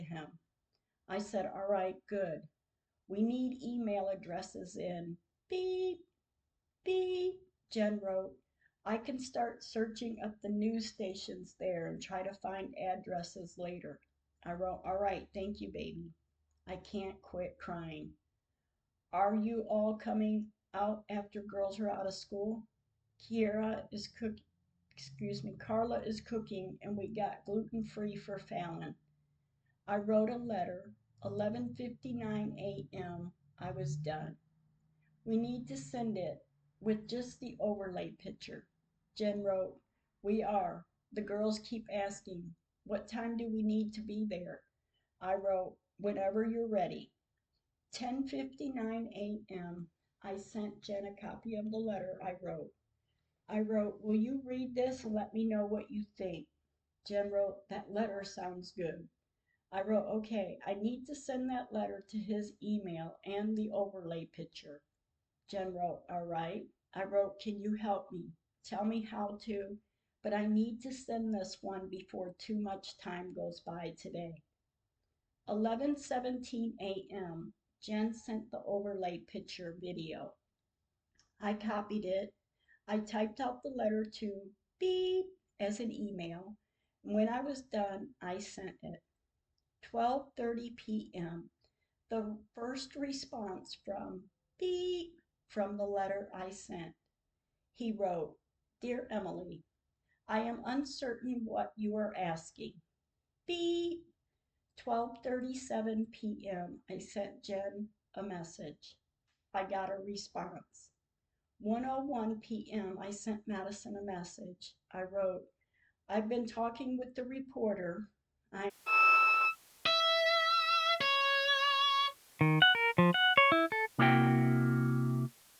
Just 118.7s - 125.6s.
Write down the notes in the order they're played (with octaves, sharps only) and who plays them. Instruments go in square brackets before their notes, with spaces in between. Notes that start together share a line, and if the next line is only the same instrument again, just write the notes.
[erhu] E6
[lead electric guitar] E5
C#5
[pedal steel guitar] D#3
F#5
A#4
F3
F#5
C#5
E4
A4
[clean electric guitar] C3 A#3 E4 F#4 E5 G5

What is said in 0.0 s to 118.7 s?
him. I said, All right, good. We need email addresses in beep, beep. Jen wrote, I can start searching up the news stations there and try to find addresses later. I wrote, All right, thank you, baby. I can't quit crying. Are you all coming out after girls are out of school? Kiera is cooking, excuse me, Carla is cooking, and we got gluten free for Fallon. I wrote a letter. 11:59 a.m. I was done. We need to send it with just the overlay picture. Jen wrote, We are. The girls keep asking, What time do we need to be there? I wrote, Whenever you're ready. 10:59 a.m. I sent Jen a copy of the letter I wrote. I wrote, Will you read this and let me know what you think? Jen wrote, That letter sounds good. I wrote, Okay, I need to send that letter to his email and the overlay picture. Jen wrote, All right. I wrote, Can you help me? Tell me how to, but I need to send this one before too much time goes by today. 11:17 a.m. Jen sent the overlay picture video. I copied it. I typed out the letter to beep as an email. When I was done, I sent it. 12:30 p.m. The first response from beep from the letter I sent. He wrote, Dear Emily, I am uncertain what you are asking. Beep. 12:37 p.m. I sent Jen a message. I got a response. 1:01 p.m. I sent Madison a message. I wrote, I've been talking with the reporter. I